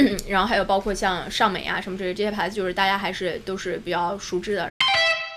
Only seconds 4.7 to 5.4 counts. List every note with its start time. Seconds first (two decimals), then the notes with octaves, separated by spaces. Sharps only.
4.81 C6
4.88 G5
4.95 E5